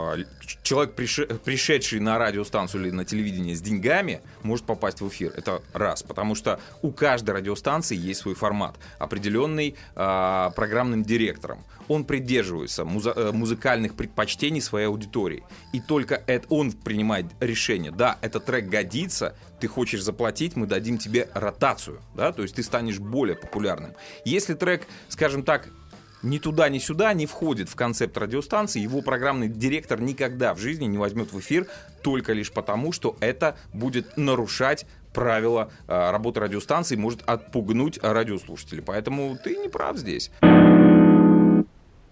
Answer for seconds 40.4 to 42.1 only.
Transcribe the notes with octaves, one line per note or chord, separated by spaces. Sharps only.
F3 G#3 B3 D4 D#4